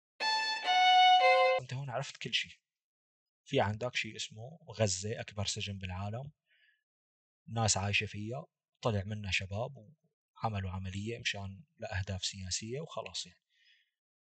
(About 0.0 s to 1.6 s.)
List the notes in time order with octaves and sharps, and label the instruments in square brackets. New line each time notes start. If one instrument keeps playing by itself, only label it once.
[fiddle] A5
F#5
C5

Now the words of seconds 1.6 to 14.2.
أنت هون عرفت كل شيء. في عندك شيء اسمه غزة أكبر سجن بالعالم. ناس عايشة فيها طلع منها شباب وعملوا عملية مشان لأهداف سياسية وخلاص يعني.